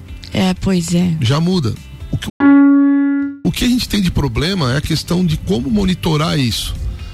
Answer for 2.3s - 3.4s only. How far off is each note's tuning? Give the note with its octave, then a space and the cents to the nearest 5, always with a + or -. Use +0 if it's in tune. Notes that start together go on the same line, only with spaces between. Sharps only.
C#4 +20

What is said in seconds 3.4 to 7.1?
o que a gente tem de problema é a questão de como monitorar isso.